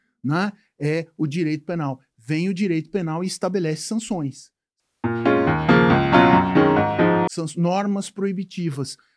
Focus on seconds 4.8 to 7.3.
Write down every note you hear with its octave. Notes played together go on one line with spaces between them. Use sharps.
A#2
G#3 C#4 F4
D#2
C#3 F3 A#3
C#2
B2 F#3 C#4 F4
F#2
D#3 G#3 C#4
G#2
F3 G#3 D#4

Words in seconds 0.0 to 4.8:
né, é o direito penal. Vem o direito penal e estabelece sanções,